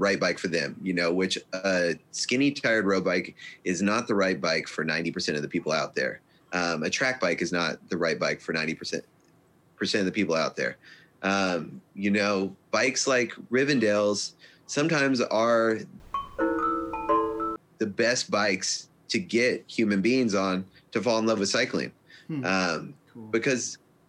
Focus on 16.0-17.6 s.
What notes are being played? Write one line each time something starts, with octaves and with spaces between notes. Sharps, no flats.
C#6
D#4 E4 A#4 C5
D#6 E6
A5
E4 A4 D5 C6
E6